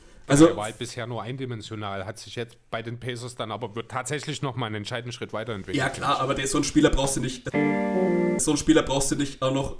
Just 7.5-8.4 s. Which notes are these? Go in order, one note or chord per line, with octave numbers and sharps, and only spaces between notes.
D3 G3 A#3 D4
F#3
F3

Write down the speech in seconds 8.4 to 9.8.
So einen Spieler brauchst du nicht auch noch.